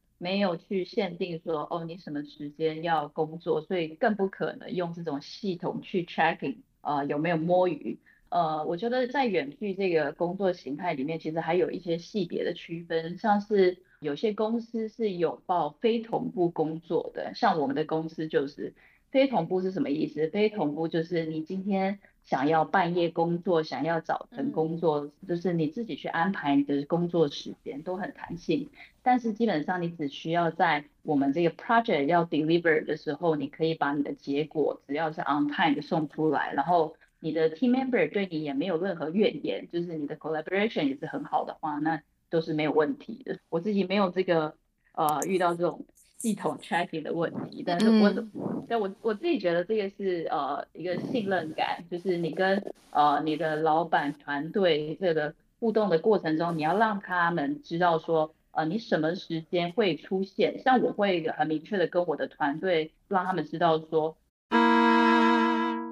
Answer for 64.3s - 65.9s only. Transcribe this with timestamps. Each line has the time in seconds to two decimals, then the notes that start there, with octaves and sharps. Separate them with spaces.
64.51 A#3 E4